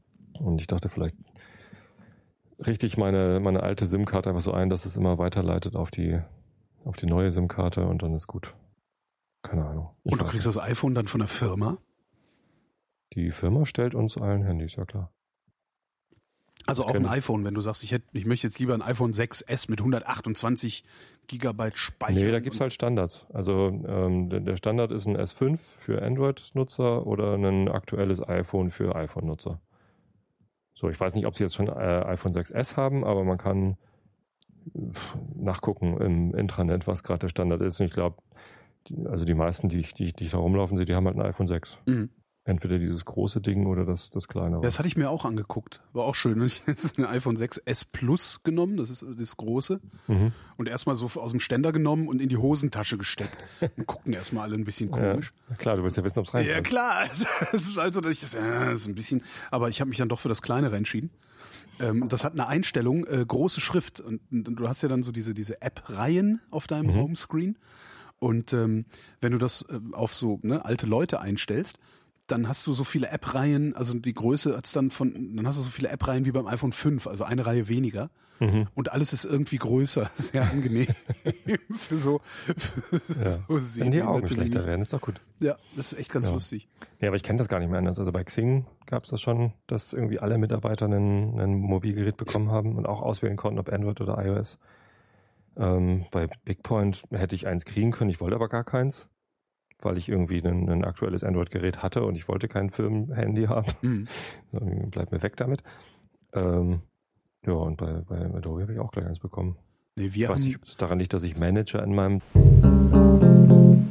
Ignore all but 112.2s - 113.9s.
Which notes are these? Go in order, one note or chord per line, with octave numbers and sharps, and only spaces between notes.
G1 F2 C3
C#2 C#3 G3
C#2 C#3 G3
C3 F3 G#3
C3 F3 G#3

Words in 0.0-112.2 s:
Und ich dachte, vielleicht richte ich meine, meine alte SIM-Karte einfach so ein, dass es immer weiterleitet auf die, auf die neue SIM-Karte und dann ist gut. Keine Ahnung. Ich Und du kriegst das iPhone dann von der Firma? nicht. Die Firma stellt uns allen Handys, ja klar. Also Das auch ein iPhone, wenn du sagst, ich hätte, ich möchte jetzt lieber ein iPhone 6S mit 128 Gigabyte Speicher. Nee, da gibt's halt Standards. Also ähm, der Standard ist ein S5 für Android-Nutzer oder ein aktuelles iPhone für iPhone-Nutzer. So, ich weiß nicht, ob sie jetzt schon äh, iPhone 6S haben, aber man kann nachgucken im Intranet, was gerade der Standard ist. Und ich glaube, also die meisten, die ich, die, die da rumlaufen sehe, die haben halt ein iPhone 6. Mhm. Entweder dieses große Ding oder das, das kleinere. Ja, das hatte ich mir auch angeguckt. War auch schön. Und ich habe jetzt ein iPhone 6S Plus genommen, das ist das große. Mhm. Und erstmal so aus dem Ständer genommen und in die Hosentasche gesteckt. Und guckten erstmal alle ein bisschen komisch. Ja, klar, du willst ja wissen, ob's Ja, reinkommt. klar. Es ist also, dass ich das, ja, das ist ein bisschen, aber ich habe mich dann doch für das kleinere entschieden. Ähm, und das hat eine Einstellung, äh, große Schrift. Und, und du hast ja dann so diese, diese App-Reihen auf deinem Homescreen. Und ähm, wenn du das äh, auf so ne, alte Leute einstellst, dann hast du so viele App-Reihen, also die Größe hat's dann von, dann hast du so viele App-Reihen wie beim iPhone 5, also eine Reihe weniger. Mhm. Und alles ist irgendwie größer. Sehr angenehm. für so, für Ja. so Wenn die Augen schlechter werden, ist doch gut. Ja, das ist echt ganz Ja. lustig. Ja, aber ich kenne das gar nicht mehr anders. Also bei Xing gab es das schon, dass irgendwie alle Mitarbeiter ein, ein Mobilgerät bekommen haben und auch auswählen konnten, ob Android oder iOS. Ähm, bei BigPoint hätte ich eins kriegen können, ich wollte aber gar keins, weil ich irgendwie ein, ein aktuelles Android-Gerät hatte und ich wollte kein Firmenhandy haben. Mhm. Dann Bleib mir weg damit. Ähm, ja, und bei, bei Adobe habe ich auch gleich eins bekommen. Nee, Ich wir weiß haben nicht, ob es daran liegt, dass ich Manager in meinem